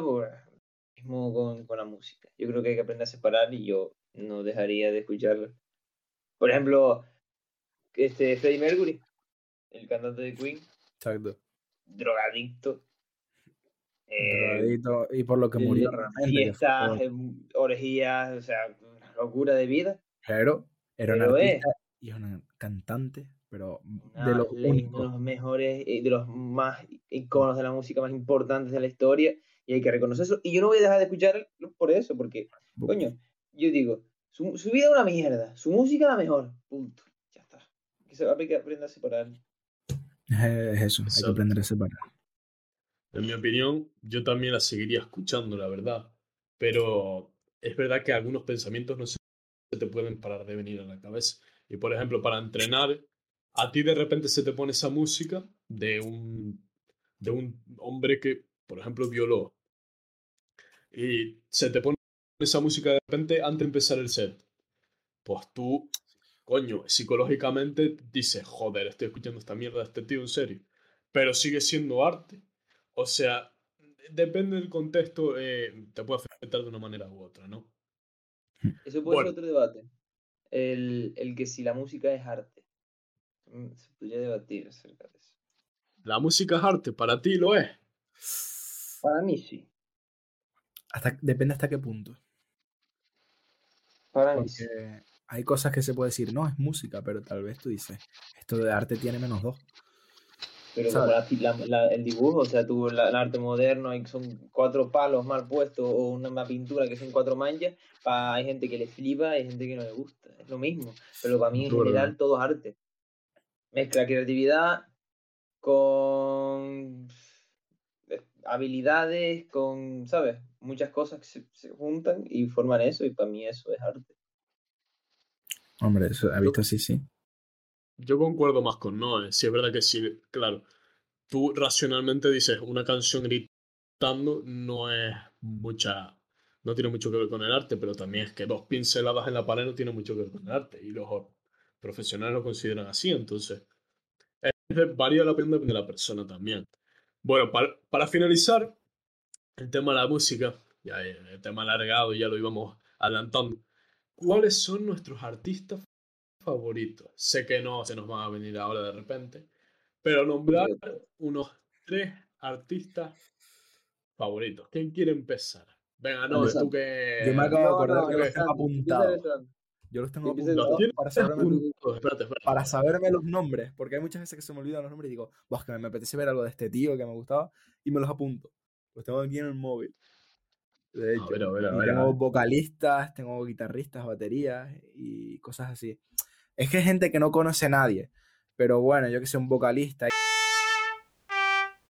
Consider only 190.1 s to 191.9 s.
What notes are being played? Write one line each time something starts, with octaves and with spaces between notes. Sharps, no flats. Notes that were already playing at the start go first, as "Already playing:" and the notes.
Already playing: A4
G4